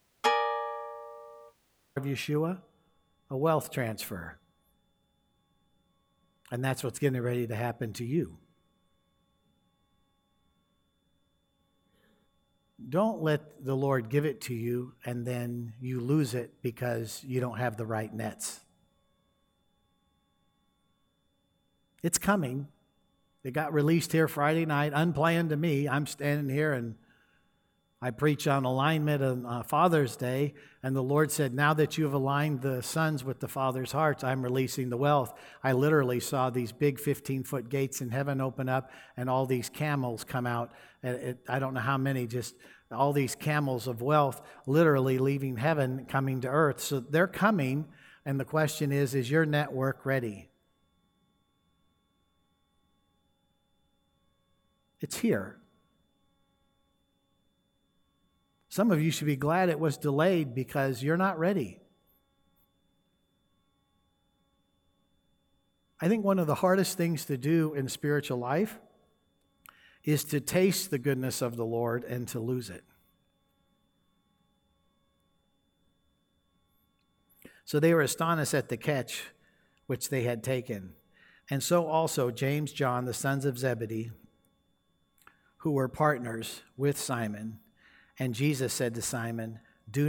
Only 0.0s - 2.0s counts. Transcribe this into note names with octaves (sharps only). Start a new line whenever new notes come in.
A#4 D5 G#5 D#6